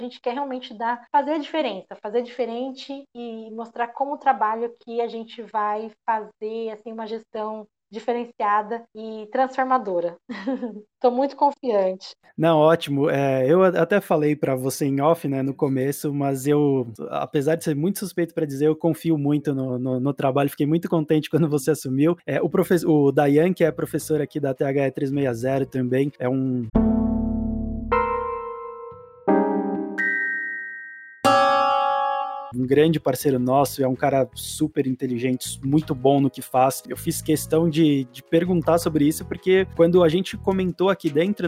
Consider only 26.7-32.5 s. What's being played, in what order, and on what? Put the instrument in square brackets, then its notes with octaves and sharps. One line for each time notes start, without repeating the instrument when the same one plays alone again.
[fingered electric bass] D1 A3 B3
[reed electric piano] A#4 B4 C6 E6
G3 G#3 C#4 D#4 G4 G#4
[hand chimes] G6 A#6 B6
[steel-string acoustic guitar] C#4 [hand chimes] G5 D6 E6